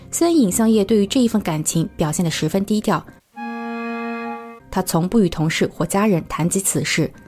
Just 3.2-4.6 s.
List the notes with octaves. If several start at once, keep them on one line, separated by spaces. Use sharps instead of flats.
A#3 G#5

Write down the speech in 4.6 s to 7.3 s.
他从不与同事或家人谈及此事，